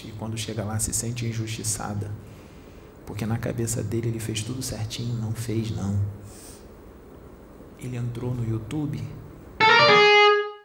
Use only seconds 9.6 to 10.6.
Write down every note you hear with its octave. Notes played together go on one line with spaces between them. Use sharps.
A4
A#4
D5
G#4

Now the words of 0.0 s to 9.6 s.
e quando chega lá se sente injustiçada. Porque na cabeça dele ele fez tudo certinho, não fez não ele entrou no YouTube